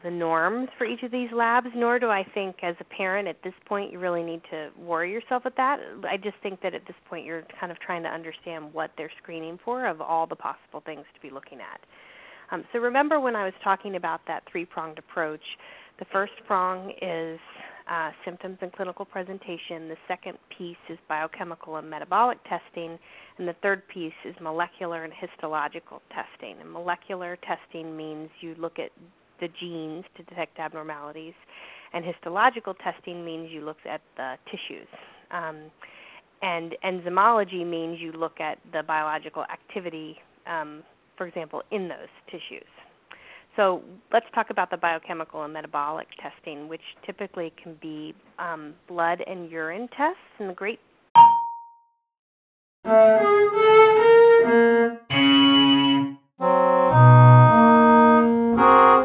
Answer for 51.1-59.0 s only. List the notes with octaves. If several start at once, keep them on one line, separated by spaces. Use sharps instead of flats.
A#5
A3
G#4
A4
A#4
A#3
C#3 C#4 F#7
F#3 C4
B2 D#4
A#3
C4 F#4 G#4 A#4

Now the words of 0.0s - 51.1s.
the norms for each of these labs, nor do I think as a parent at this point you really need to worry yourself with that. I just think that at this point you're kind of trying to understand what they're screening for of all the possible things to be looking at. Um, so remember when I was talking about that three-pronged approach, the first prong is uh, symptoms and clinical presentation. The second piece is biochemical and metabolic testing. And the third piece is molecular and histological testing. And molecular testing means you look at the genes to detect abnormalities, and histological testing means you look at the tissues. Um, and enzymology means you look at the biological activity, um, for example, in those tissues. So let's talk about the biochemical and metabolic testing, which typically can be um, blood and urine tests. And the great